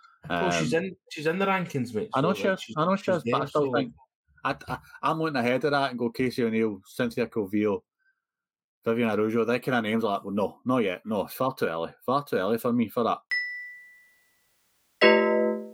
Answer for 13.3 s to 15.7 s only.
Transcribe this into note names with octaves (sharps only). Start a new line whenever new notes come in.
B6
A3 F4 G4 B4 D#5 B6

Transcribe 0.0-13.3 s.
oh, she's Um, in she's in the rankings, mate. I know she like, is, I know she she's is, but I still so... think I, I'm wanting ahead of that and go Casey O'Neill, Cynthia Calvillo, Vivian Araujo, that kind of names are like, well, no, not yet. No, it's far too early. Far too early for me for that.